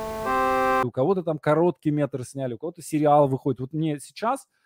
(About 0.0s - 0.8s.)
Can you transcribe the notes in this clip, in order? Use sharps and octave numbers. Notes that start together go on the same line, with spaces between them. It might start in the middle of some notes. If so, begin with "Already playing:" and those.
Already playing: A3
C4 G4 C5